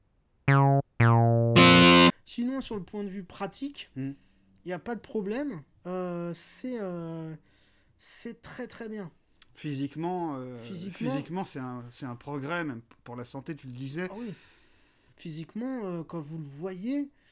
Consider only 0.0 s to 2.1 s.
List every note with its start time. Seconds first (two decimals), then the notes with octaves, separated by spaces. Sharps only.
0.48 C#3
1.00 A#2
1.56 F3 C4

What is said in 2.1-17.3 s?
Sinon, sur le point de vue pratique, il Mm. n'y a pas de problème. Euh, c'est euh, c'est très très bien. Physiquement, euh, Physiquement- physiquement c'est un, un progrès, même pour la santé, tu le disais. Ah oui. Physiquement, euh, quand vous le voyez,